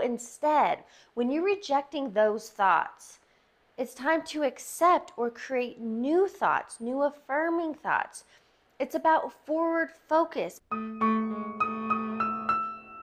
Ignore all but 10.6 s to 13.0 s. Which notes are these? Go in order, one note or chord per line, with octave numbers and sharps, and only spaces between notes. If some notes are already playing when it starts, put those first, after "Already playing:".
A3 D#6
A3 C#6
G#3
A3 D#6
D#6
E6
E6